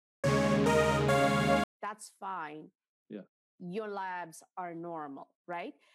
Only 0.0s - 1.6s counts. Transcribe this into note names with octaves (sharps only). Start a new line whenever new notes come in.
D#2 C#3 G#3 C#5
A#4 D#5
C#5 F5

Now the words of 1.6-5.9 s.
that's fine yeah your labs are normal right